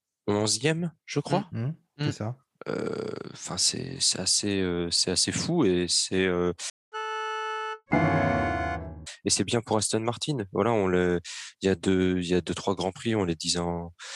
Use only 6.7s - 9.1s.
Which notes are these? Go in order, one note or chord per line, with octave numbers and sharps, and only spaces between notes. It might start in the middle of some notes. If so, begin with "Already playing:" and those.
A4 F#6
G1 D#2 C3 E3 F4 C#5 F#5 C7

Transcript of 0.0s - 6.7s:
11e, je crois. Mmh, c'est ça. Enfin, c'est c'est assez euh, c'est assez fou et c'est euh,